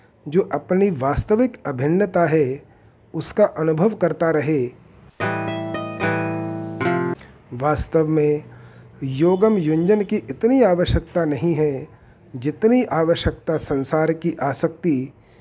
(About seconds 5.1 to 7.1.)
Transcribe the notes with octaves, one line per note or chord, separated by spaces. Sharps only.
A2 E3 G3 D#5
E5
D#5
A2 E3 G3 D#5
C3 F3